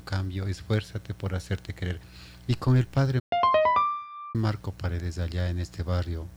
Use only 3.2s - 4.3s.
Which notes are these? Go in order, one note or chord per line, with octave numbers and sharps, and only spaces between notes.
F5
C6
D#5
B5
D6